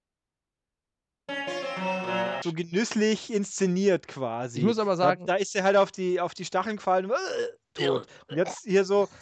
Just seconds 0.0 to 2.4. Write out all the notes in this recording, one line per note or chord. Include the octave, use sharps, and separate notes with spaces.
C#4
F4 C#5
C4
F#3
A#2 F#3
C3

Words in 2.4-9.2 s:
so genüsslich inszeniert quasi. Ich muss aber sagen- Da, da ist er halt auf die, auf die Stacheln gefallen. Äh, tot. Und jetzt hier so,